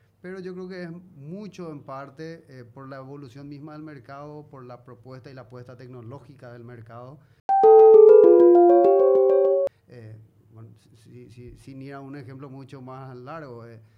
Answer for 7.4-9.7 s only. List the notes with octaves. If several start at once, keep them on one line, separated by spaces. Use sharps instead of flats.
G5
A4
A4
G#4
B4
F4
F4
F5
C#5
G4
C5
G4
C#5
C#5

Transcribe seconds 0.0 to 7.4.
pero yo creo que es mucho en parte eh, por la evolución misma del mercado, por la propuesta y la apuesta tecnológica del mercado.